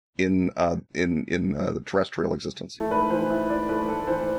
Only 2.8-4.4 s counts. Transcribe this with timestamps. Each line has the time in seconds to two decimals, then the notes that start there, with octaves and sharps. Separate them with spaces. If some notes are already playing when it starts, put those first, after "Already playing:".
Already playing: E3 A3 E4
2.91 G#2 B4
3.10 E3 C5
3.30 E4
3.49 G#2 D5
3.69 A3 B4
3.88 A3 A4
4.07 E3 C5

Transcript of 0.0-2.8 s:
in uh, in in uh, the terrestrial existence.